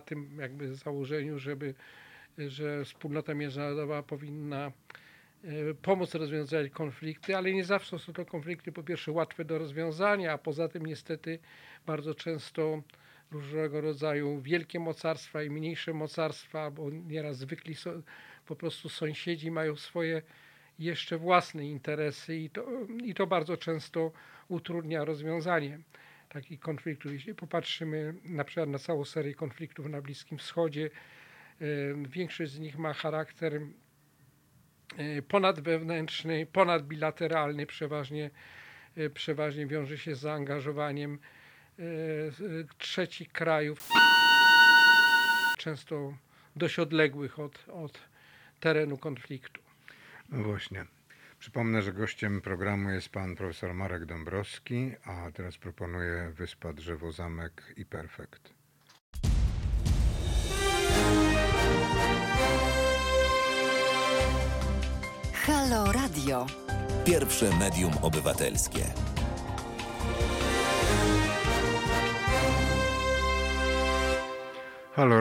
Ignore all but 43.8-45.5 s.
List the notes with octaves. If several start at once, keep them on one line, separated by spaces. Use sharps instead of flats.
A#5 F#6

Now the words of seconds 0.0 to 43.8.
tym jakby założeniu, żeby, że wspólnota międzynarodowa powinna e, pomóc rozwiązać konflikty, ale nie zawsze są to konflikty po pierwsze łatwe do rozwiązania, a poza tym niestety bardzo często różnego rodzaju wielkie mocarstwa i mniejsze mocarstwa, bo nieraz zwykli so, po prostu sąsiedzi mają swoje jeszcze własne interesy i to, i to bardzo często utrudnia rozwiązanie takich konfliktów. Jeśli popatrzymy na przykład na całą serię konfliktów na Bliskim Wschodzie, e, większość z nich ma charakter e, ponadwewnętrzny, ponadbilateralny, przeważnie, e, przeważnie wiąże się z zaangażowaniem trzecich krajów,